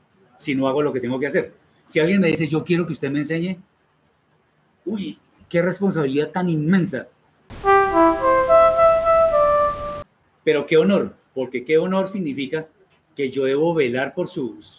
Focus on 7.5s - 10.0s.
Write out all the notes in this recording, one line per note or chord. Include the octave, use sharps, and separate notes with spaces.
G4
E4
C5
E5
E5
E5
D5